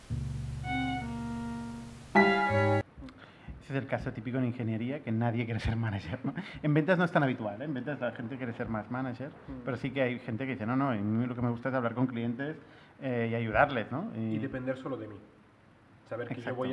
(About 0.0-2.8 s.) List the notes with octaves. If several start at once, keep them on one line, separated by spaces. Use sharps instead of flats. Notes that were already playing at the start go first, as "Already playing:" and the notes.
C#2 A#2
C4 F#5
A#3
G3 E4 F5 G#5 B6
G#2 D#4 C#5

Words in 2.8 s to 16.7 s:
Ese es el caso típico en ingeniería, que nadie quiere ser manager. ¿no? En ventas no es tan habitual, ¿eh? en ventas la gente quiere ser más manager, mm. pero sí que hay gente que dice, no, no, a mí lo que me gusta es hablar con clientes eh, y ayudarles. ¿no? Y, y, depender solo de mí. Saber Exacto. que yo voy